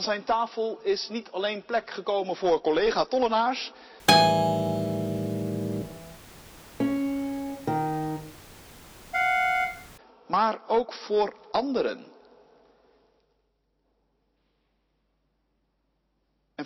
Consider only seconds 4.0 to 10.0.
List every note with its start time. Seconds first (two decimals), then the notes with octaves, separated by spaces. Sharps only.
4.08 A2 D#3 E3 G3 G#5
6.80 C#4
7.67 D#3
9.14 F5 F#5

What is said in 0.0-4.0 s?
zijn tafel is niet alleen plek gekomen voor collega-tollenaars,